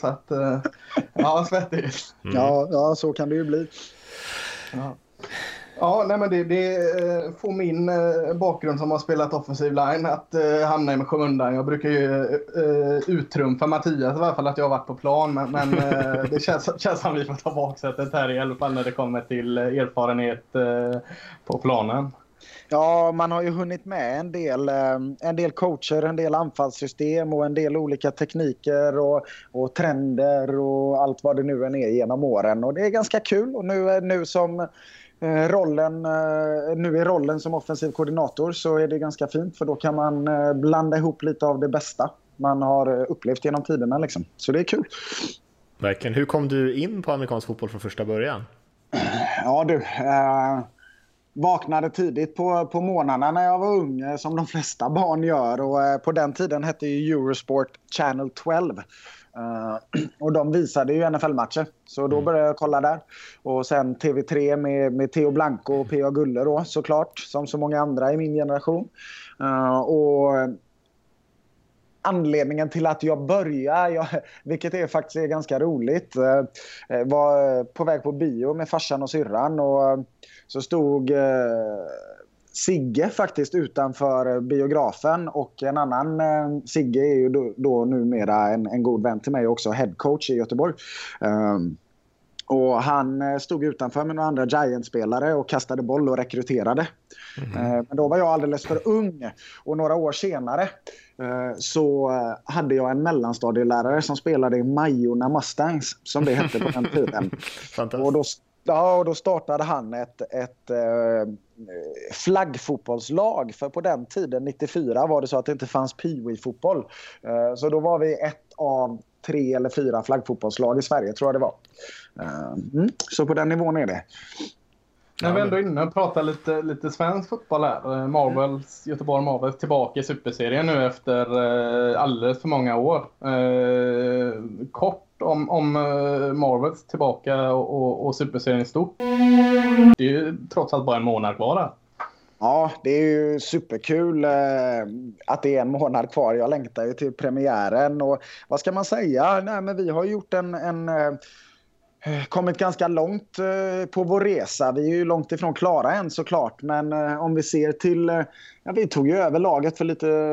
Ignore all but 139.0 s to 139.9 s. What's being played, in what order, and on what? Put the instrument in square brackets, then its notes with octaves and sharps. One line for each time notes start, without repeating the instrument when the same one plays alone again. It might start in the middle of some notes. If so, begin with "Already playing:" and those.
Already playing: [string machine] B3
A#3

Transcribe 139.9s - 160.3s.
Det är ju trots allt bara en månad kvar där. Ja, det är ju superkul att det är en månad kvar. Jag längtar ju till premiären. Och vad ska man säga? Nej, men vi har gjort en, en Eh, kommit ganska långt eh, på vår resa. Vi är ju långt ifrån klara än såklart. Men eh, om vi ser till... Ja, vi tog ju över laget för lite